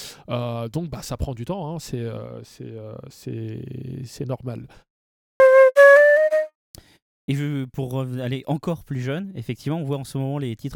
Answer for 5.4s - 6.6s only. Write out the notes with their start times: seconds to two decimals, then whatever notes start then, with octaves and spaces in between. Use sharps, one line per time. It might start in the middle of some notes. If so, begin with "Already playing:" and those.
Already playing: C5
5.76 C#5
5.96 D5
6.17 D#5
6.31 D#5